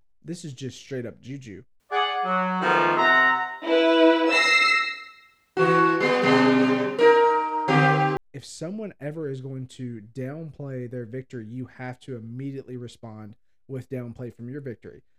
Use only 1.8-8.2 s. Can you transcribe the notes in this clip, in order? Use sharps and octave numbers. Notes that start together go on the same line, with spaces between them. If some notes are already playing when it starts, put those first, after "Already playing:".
G#4 D5 F#5
F#3
D#3 F3 G#3 A3 B3 D#4
C3 E5 F#5 A#5
E4 B4
E6 A#6 C7
E3 F#4
G3 B3
B2 G3 G#3
D#4 A#4
D3 C4 G4